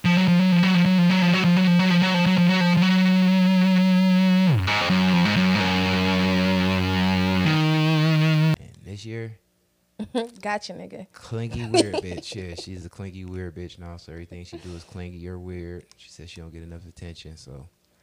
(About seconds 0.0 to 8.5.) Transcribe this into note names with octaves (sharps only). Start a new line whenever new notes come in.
F3
F#3
F3
F#3
F3
F#3
F3
F#3
F3
F#3
F3
F#3
F3
F#3
F3
F#3
F3
F#3
F3
F#3
F3
F#3
F3
F3
F#3
F#2
G#2
F2
F#2
F2
G#2
F#2
G#2
F#2
D#3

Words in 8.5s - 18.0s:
And this year, Gotcha, nigga. clingy weird bitch. Yeah, she's a clingy weird bitch now. So everything she do is clingy or weird. She says she don't get enough attention, so